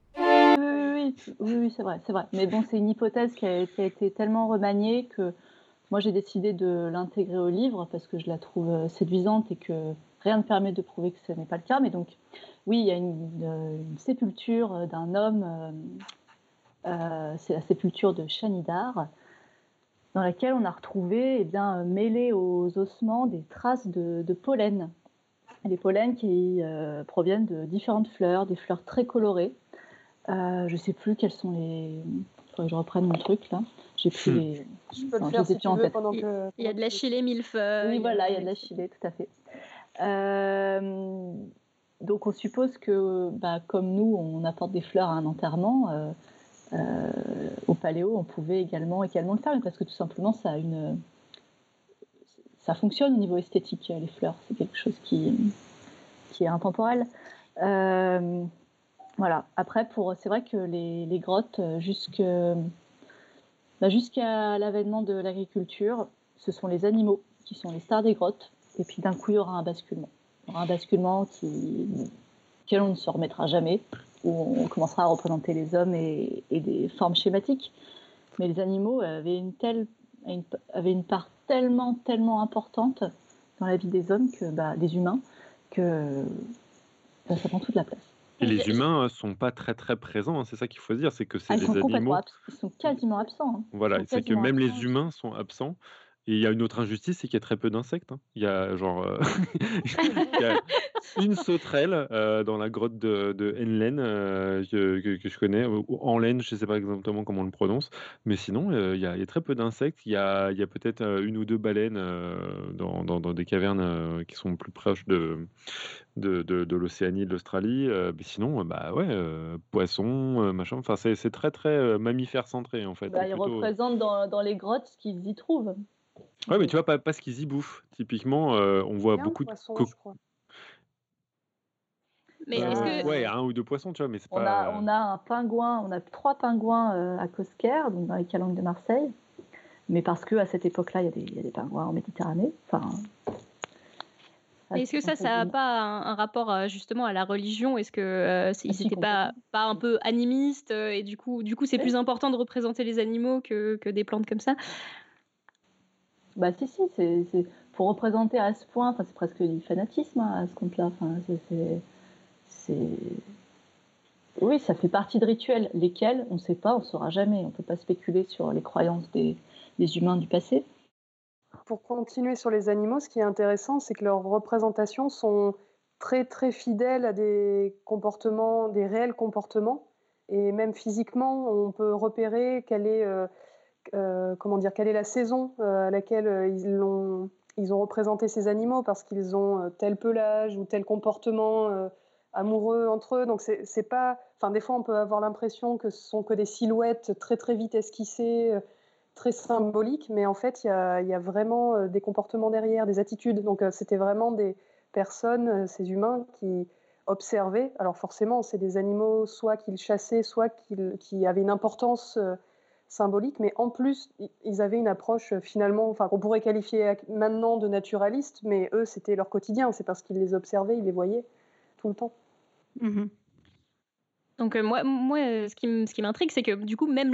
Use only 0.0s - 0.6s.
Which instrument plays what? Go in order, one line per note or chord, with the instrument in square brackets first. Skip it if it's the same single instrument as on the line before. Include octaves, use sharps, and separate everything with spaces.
[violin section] D4 F4 A4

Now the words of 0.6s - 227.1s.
oui, oui, oui, oui, c'est vrai, c'est vrai. Mais bon, c'est une hypothèse qui a, qui a, été tellement remaniée que moi, j'ai décidé de l'intégrer au livre parce que je la trouve euh, séduisante et que rien ne permet de prouver que ce n'est pas le cas. Mais donc, oui, il y a une, euh, sépulture d'un homme, euh, c'est la sépulture de Chanidar, dans laquelle on a retrouvé, eh bien, aux ossements, des traces de, pollen. Des pollens qui proviennent de différentes fleurs, des fleurs très colorées. je ne sais plus quelles sont les. Il faudrait que je reprenne mon truc là. J'ai pris hmm. les. Je peux le faire si tu veux pendant que. Il y a de la chilée millefeuille. Oui, voilà, il y a de la chilée, tout à fait. Euh, donc on suppose que, bah, comme nous, on apporte des fleurs à un enterrement, euh, euh, au paléo, on pouvait également, également le faire, parce que tout simplement, ça a une, ça fonctionne au niveau esthétique, les fleurs. C'est quelque chose qui, qui est intemporel. voilà. Après, pour, c'est vrai que les, les grottes, jusque bah, jusqu'à l'avènement de l'agriculture, ce sont les animaux qui sont les stars des grottes. Et puis d'un coup, il y aura un basculement. Il y aura un basculement qui, auquel on ne se remettra jamais, où on commencera à représenter les hommes et, des formes schématiques. Mais les animaux avaient une, part tellement, tellement importante dans la vie des hommes, bah, des humains, que bah, ça prend toute la place. Et les humains hein, sont pas très très présents, hein, c'est ça qu'il faut dire, c'est que c'est ah, des animaux. Ils sont quasiment absents. Hein. Voilà, c'est que même les humains sont absents. Et il y a une autre injustice, c'est qu'il y a très peu d'insectes. Hein. Il y a genre euh, une sauterelle euh, dans la grotte de, de Enlen euh, que, que, je connais, ou Enlen, je ne sais pas exactement comment on le prononce, mais sinon il y, a, il, y a, très peu d'insectes. Il y a, y a peut-être une ou deux baleines dans, dans, dans, des cavernes qui sont plus proches de, de, de, de l'Océanie, de l'Australie. mais sinon, bah ouais, poissons, machin. Enfin, c'est très très mammifère centré en fait. Bah, ils représentent dans, dans les grottes ce qu'ils y trouvent. Ouais, mais tu vois, pas, pas ce qu'ils y bouffent. Typiquement, euh, on voit beaucoup de. Mais est-ce que... Ouais, un ou deux poissons, tu vois, mais c'est on pas. A, on a un pingouin, on a trois pingouins euh, à Cosquer, donc dans les calanques de Marseille. Mais parce qu'à cette époque-là, il y, y, a des pingouins en Méditerranée. Enfin, est-ce que ça, ça n'a pas un, rapport euh, justement à la religion? Est-ce que euh, ils n'étaient pas, pas un peu animistes et du coup, du coup, c'est plus important de représenter les animaux que, que des plantes comme ça? Bah si, si, c'est pour représenter à ce point, c'est presque du fanatisme hein, à ce compte-là. c'est oui, ça fait partie de rituels, lesquels on ne sait pas, on ne saura jamais. On ne peut pas spéculer sur les croyances des, des, humains du passé. Pour continuer sur les animaux, ce qui est intéressant, c'est que leurs représentations sont très très fidèle à des comportements, des réels comportements. Et même physiquement, on peut repérer quelle est, comment dire, quelle est la saison à laquelle ils ont, ils ont représenté ces animaux parce qu'ils ont tel pelage ou tel comportement amoureux entre eux. Donc c'est pas, enfin des fois on peut avoir l'impression que ce sont que des silhouettes très très vite esquissées, euh, très symboliques, mais en fait il y a, vraiment euh, des comportements derrière, des attitudes. Donc euh, c'était vraiment des personnes, ces humains qui observaient. Alors forcément c'est des animaux soit qu'ils chassaient, soit qu'ils qui avaient une importance symbolique, mais en plus, ils avaient une approche finalement, enfin, qu'on pourrait qualifier maintenant de naturaliste, mais eux, c'était leur quotidien, c'est parce qu'ils les observaient, ils les voyaient tout le temps. Mhm. Donc euh, moi, moi, euh, ce qui, m'intrigue, c'est que du coup, même